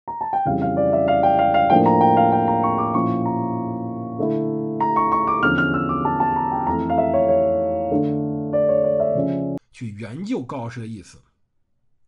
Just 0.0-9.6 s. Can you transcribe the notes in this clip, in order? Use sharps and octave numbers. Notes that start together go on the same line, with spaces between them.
A#5
A5
G5
F2 C#3 E3 G3 C#4 F5
F5
D5
E5
F5
G5
F5
F5
A2 F3 A#3 D4 G5
A#5
G5
F5
G5
A#5
C#6
D6
A#2 F3 C#4 E4 C#6
A#5
D3 A3 E4
A#5
C#6
C#6
D6
E2 D3 F3 C#4 F6
F6
E6
D6
A5
A5
A#5
G5
F2 E3 A3 A#5
F5
E5
C#5
C#5
D3 A3 D4
D5
C#5
D5
E5
C#3 F3 C#4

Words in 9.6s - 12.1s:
去援救高药师的意思。